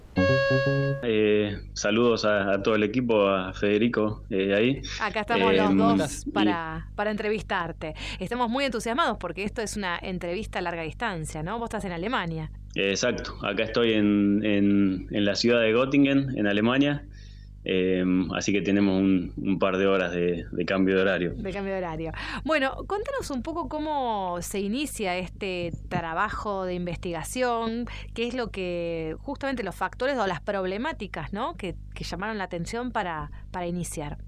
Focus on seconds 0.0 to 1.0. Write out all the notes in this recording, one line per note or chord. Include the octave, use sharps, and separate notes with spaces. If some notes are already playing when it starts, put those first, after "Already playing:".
F#2 C#5
C3
C3
C#3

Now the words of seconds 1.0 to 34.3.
Eh, saludos a, todo el equipo, a Federico eh, ahí. Acá estamos los dos para, para entrevistarte. Estamos muy entusiasmados porque esto es una entrevista a larga distancia, ¿no? Vos estás en Alemania. Exacto, acá estoy en, en, en la ciudad de Göttingen, en Alemania. Em, así que tenemos un, par de horas de, cambio de horario. De cambio de horario. Bueno, contanos un poco cómo se inicia este trabajo de investigación, qué es lo que, justamente los factores o las problemáticas ¿no? que, llamaron la atención para, para iniciar.